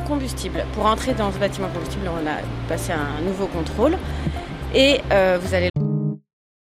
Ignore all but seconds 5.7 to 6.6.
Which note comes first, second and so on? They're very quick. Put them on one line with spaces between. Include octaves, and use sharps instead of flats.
D3 G#3 D#3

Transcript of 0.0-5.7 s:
combustible. Pour entrer dans ce bâtiment combustible, on a passé un nouveau contrôle. Et euh, vous allez